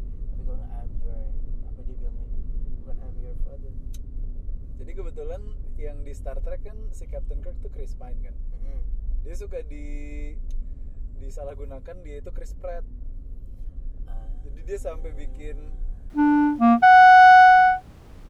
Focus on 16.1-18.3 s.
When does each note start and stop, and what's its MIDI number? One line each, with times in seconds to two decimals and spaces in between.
16.16 16.52 62
16.60 16.74 58
16.83 17.73 78